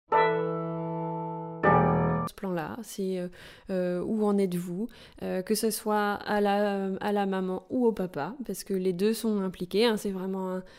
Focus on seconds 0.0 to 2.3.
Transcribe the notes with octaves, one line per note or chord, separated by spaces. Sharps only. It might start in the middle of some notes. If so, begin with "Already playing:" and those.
E3 A4 B4 D5 E5
E1 B2 G3 A#3 G4 A4 D5 G#5